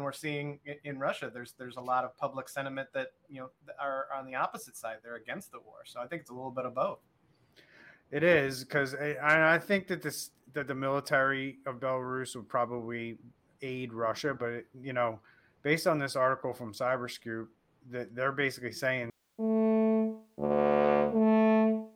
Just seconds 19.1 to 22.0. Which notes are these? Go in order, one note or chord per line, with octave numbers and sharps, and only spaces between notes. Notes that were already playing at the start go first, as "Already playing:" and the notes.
A3
D2
A3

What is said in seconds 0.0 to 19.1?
we're seeing in Russia. There's there's a lot of public sentiment that you know are on the opposite side. They're against the war. So I think it's a little bit of both. It is because I, I think that this that the military of Belarus would probably aid Russia, but you know, based on this article from Cyberscoop, that they're basically saying